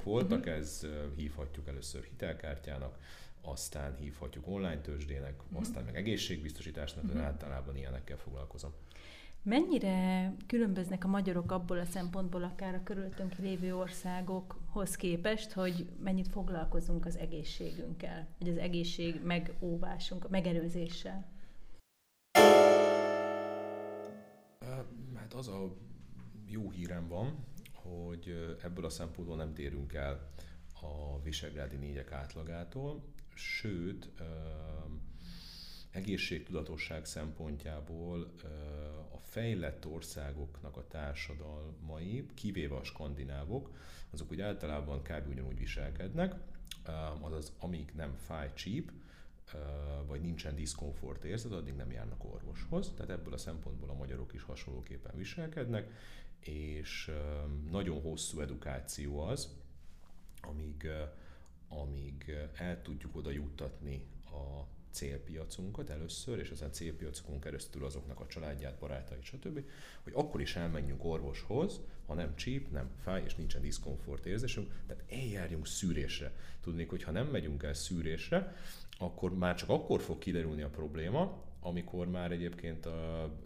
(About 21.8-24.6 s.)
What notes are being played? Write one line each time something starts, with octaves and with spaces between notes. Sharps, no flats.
G#2 E4 F#4 A4 D5 F5